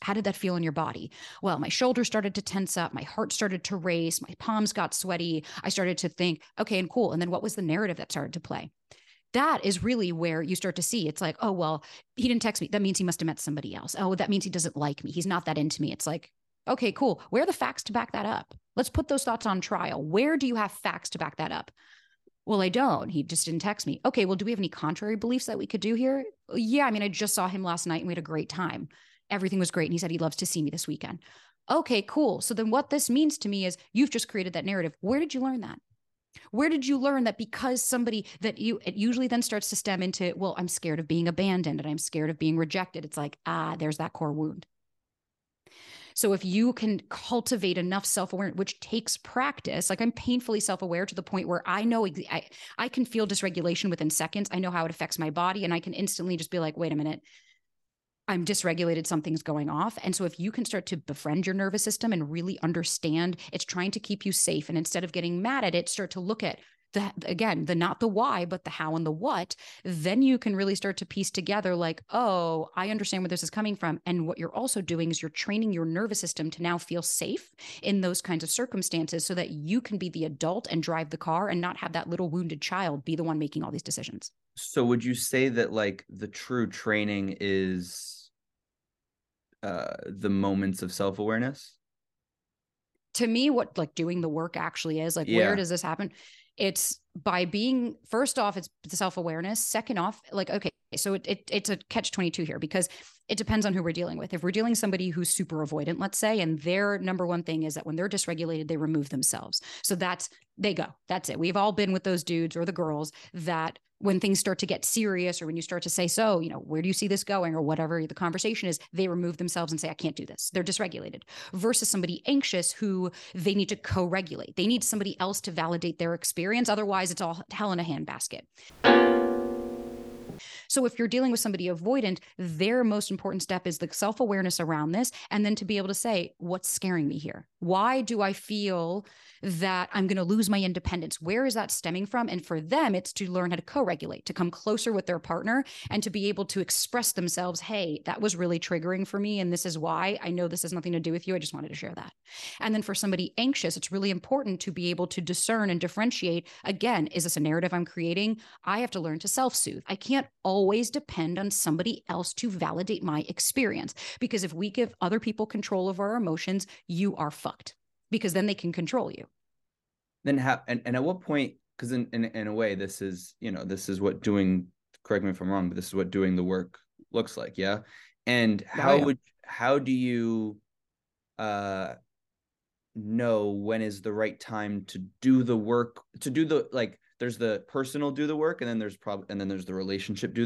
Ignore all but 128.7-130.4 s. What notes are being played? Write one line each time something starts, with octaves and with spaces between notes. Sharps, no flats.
A#3 B3 C#4 F4 G4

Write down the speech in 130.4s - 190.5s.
So if you're dealing with somebody avoidant their most important step is the self-awareness around this and then to be able to say what's scaring me here? Why do i feel that i'm going to lose my independence? Where is that stemming from? And for them it's to learn how to co-regulate to come closer with their partner and to be able to express themselves, hey, that was really triggering for me. And this is why I know this has nothing to do with you. I just wanted to share that. And then for somebody anxious, it's really important to be able to discern and differentiate again, is this a narrative I'm creating? I have to learn to self soothe. I can't always depend on somebody else to validate my experience because if we give other people control over our emotions, you are fucked because then they can control you. Then how, and, and at what point because in, in in a way this is you know this is what doing correct me if i'm wrong but this is what doing the work looks like yeah? And how oh, yeah. would how do you uh know when is the right time to do the work to do the like there's the personal do the work and then there's probably and then there's the relationship do